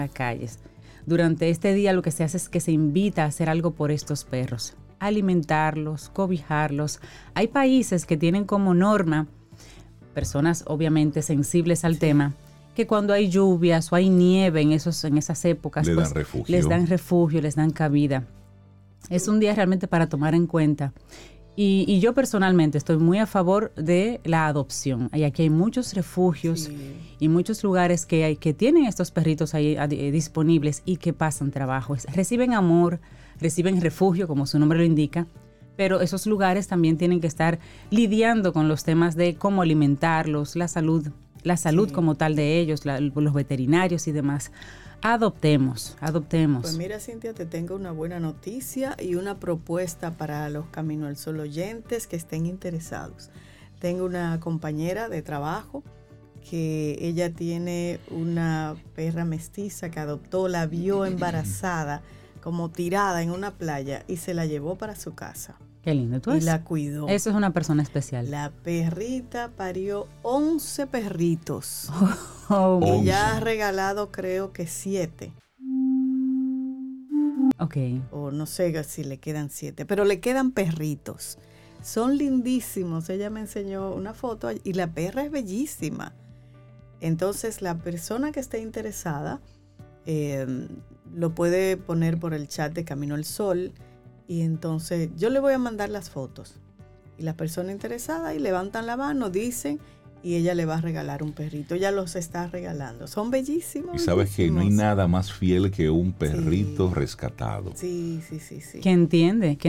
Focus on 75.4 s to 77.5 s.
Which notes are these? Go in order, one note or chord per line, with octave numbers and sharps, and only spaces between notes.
C4
D4
C4